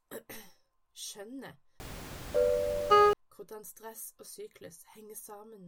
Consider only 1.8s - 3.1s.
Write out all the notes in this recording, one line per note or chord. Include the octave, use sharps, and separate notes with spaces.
B4 D5
G#4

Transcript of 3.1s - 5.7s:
hvordan stress og syklus henger sammen